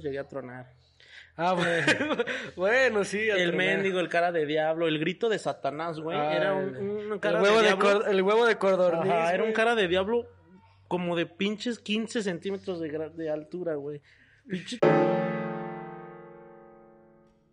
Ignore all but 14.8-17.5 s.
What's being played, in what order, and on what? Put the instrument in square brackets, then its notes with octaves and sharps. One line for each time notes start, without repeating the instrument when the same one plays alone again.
[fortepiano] D#3 F3 A3 C#4